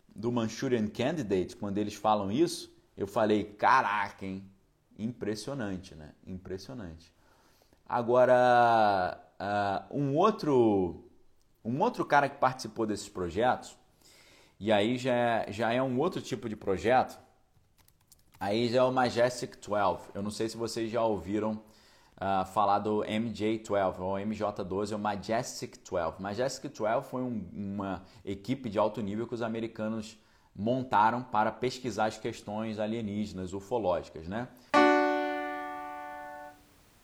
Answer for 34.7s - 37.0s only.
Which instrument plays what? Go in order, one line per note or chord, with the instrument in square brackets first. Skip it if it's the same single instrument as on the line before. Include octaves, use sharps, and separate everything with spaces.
[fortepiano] D4 F#4